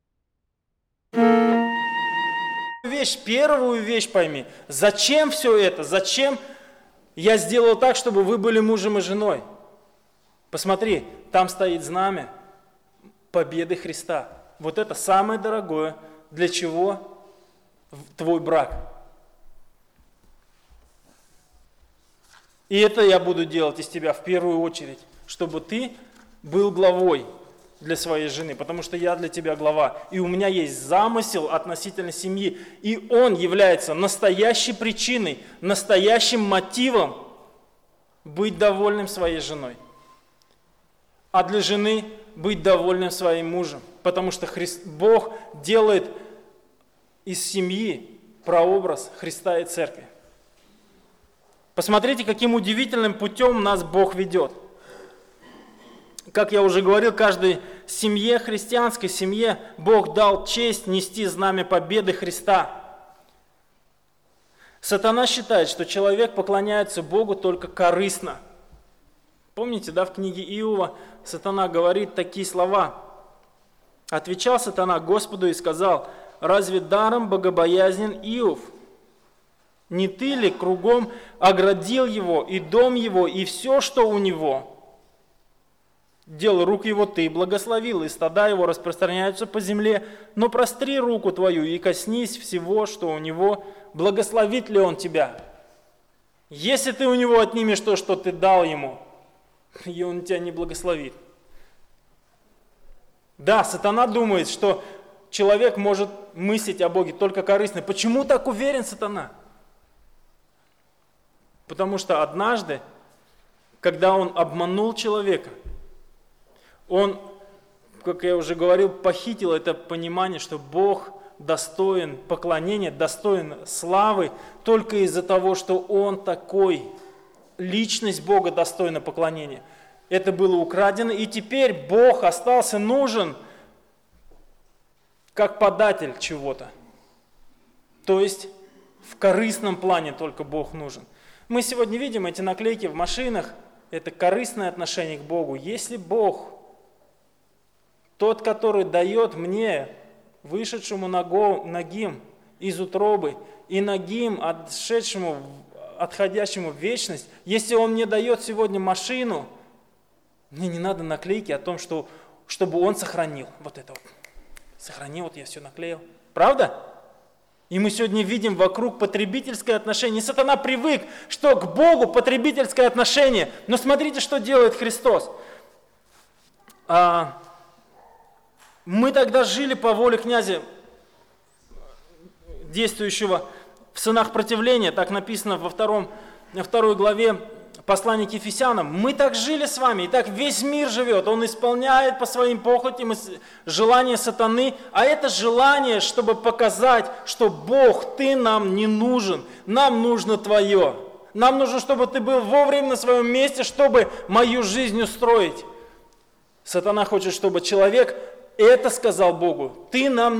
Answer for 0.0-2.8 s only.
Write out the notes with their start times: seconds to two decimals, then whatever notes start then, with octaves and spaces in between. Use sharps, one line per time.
1.15 A#3 A4
1.58 A#5